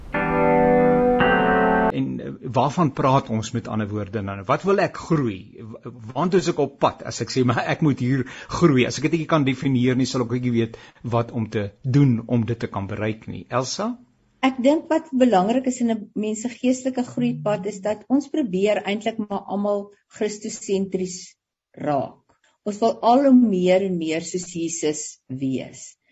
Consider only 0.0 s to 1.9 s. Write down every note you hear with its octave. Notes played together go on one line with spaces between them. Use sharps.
E3 G3 B3 D4
F#3 A3 C4 G4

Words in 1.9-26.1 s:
en uh, waarvan praat ons met ander woorde nou? Wat wil ek groei? Waant is ek op pad as ek sê maar ek moet hier groei? As ek dit nie kan definieer nie, sal ek ook nie weet wat om te doen om dit te kan bereik nie. Elsa? Ek dink wat belangrik is in 'n mens se geestelike groeipad is dat ons probeer eintlik maar almal Christosentries raak. Ons wil al hoe meer en meer soos Jesus wees.